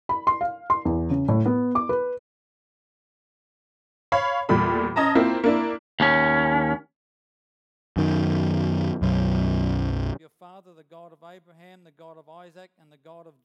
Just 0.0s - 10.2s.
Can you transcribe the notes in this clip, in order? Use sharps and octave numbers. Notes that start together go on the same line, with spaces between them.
B5
C6
F5
C6
E2
C#3
A2
B3
D6
B4
C#5 F5 B5
E2 A#2 G3 A3 B5
C#4 D#5 A5 A#5
A#3 C4 E4 F4
A#3 D4 E4
D#2 C#4
F#2 D#3
B1 F#2